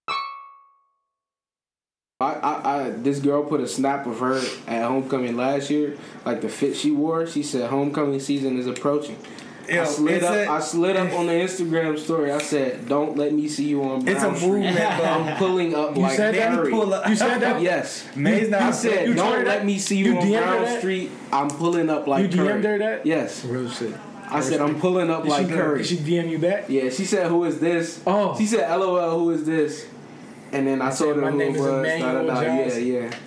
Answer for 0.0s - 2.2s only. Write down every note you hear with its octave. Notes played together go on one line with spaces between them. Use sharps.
C#6 D6 E6